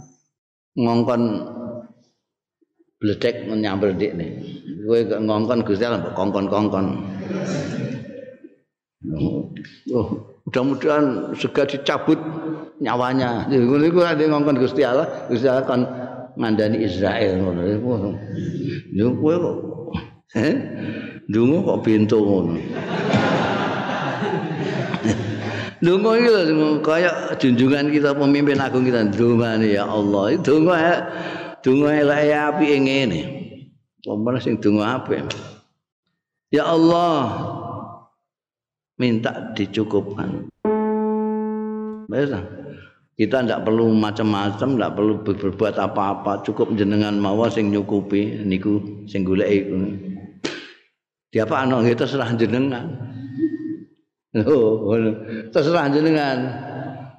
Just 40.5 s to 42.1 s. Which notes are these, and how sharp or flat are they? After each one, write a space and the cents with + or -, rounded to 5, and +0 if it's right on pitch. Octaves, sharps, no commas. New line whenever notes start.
A3 -30